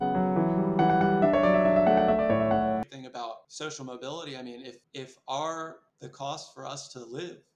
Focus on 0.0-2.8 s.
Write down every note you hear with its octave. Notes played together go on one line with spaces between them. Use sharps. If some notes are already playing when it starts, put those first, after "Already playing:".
Already playing: C#3 F#3 B3 F#5
F#3
E3
G3
E3 F#5
F#5
G3 F#5
D4 E5
C#5
F#3 D5
E5
D4 E5
E5
A3 F#5
F#5
A3 E5
D5
A2 C#5
E5
A2 F#5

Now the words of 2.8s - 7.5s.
thing about social mobility, I mean, if, if our, the cost for us to live